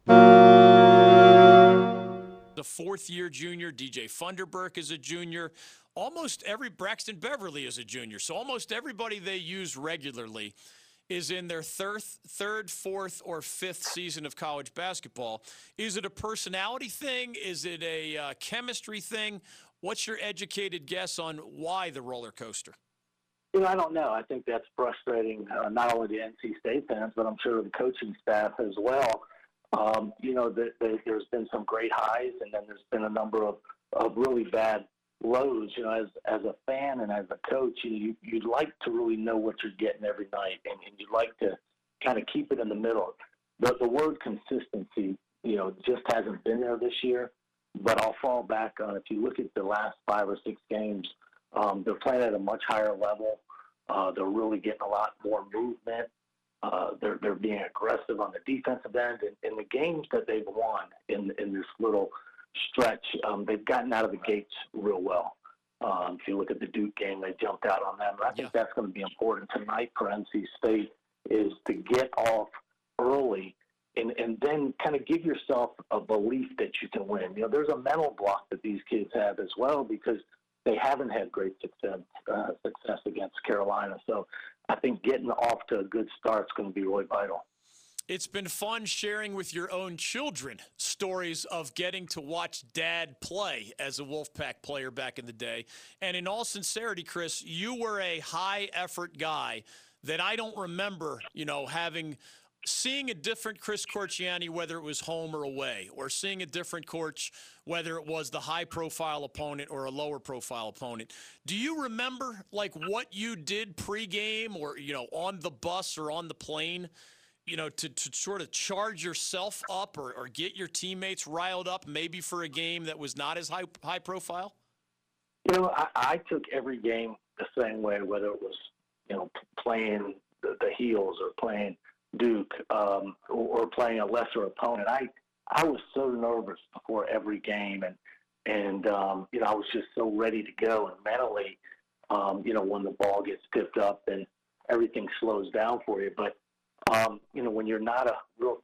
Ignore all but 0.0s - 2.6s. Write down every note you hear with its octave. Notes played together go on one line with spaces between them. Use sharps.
A#2 F#3 A#3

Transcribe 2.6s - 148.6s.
a fourth year junior, DJ Funderburk is a junior. Almost every Braxton Beverly is a junior. So almost everybody they use regularly is in their third, third, fourth, or fifth season of college basketball. Is it a personality thing? Is it a uh, chemistry thing? What's your educated guess on why the roller coaster? You know, I don't know. I think that's frustrating, uh, not only the NC State fans, but I'm sure the coaching staff as well. Um, you know, the, the, there's been some great highs, and then there's been a number of, of really bad lows. You know, as as a fan and as a coach, you you'd like to really know what you're getting every night, and, and you'd like to kind of keep it in the middle. The the word consistency, you know, just hasn't been there this year. But I'll fall back on if you look at the last five or six games, um, they're playing at a much higher level. Uh, they're really getting a lot more movement. Uh, they're they're being aggressive on the defensive end, and in the games that they've won in in this little stretch, um, they've gotten out of the gates real well. Um, if you look at the Duke game, they jumped out on them. And I think yeah. that's going to be important tonight for NC State is to get off early and, and then kind of give yourself a belief that you can win. You know, there's a mental block that these kids have as well because they haven't had great success uh, success against Carolina. So I think getting off to a good start is going to be really vital. It's been fun sharing with your own children stories of getting to watch dad play as a Wolfpack player back in the day. And in all sincerity, Chris, you were a high effort guy that I don't remember, you know, having seeing a different Chris Corchiani, whether it was home or away, or seeing a different coach, whether it was the high profile opponent or a lower profile opponent. Do you remember like what you did pregame or, you know, on the bus or on the plane you know, to, to sort of charge yourself up or, or get your teammates riled up, maybe for a game that was not as high high profile? You know, I, I took every game the same way, whether it was you know playing the, the Heels or playing Duke um, or, or playing a lesser opponent. I I was so nervous before every game, and and um, you know I was just so ready to go and mentally, um, you know, when the ball gets tipped up and everything slows down for you, but um, you know, when you're not a real